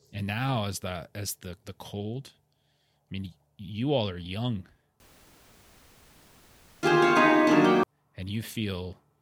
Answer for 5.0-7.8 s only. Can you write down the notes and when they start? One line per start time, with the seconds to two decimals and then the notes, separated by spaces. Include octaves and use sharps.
6.83 F4 G4 G#4 C5
7.02 C#5 F5
7.15 D#4 G#4 B4 C#5
7.47 F#3 A#3 D4
7.64 G5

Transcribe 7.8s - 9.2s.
and you feel